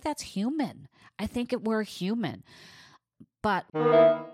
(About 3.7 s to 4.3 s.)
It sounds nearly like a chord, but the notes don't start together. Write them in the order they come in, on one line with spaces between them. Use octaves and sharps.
D#3 B3 A#3 E4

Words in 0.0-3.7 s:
that's human. I think it, we're human. But